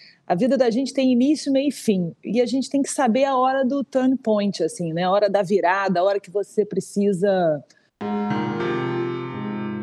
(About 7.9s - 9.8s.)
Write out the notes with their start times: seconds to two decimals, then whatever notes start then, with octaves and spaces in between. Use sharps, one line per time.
8.01 G#2 G#3
8.30 A#2 D#3
8.44 A#4
8.59 C3 F3
8.88 F4
9.33 G#2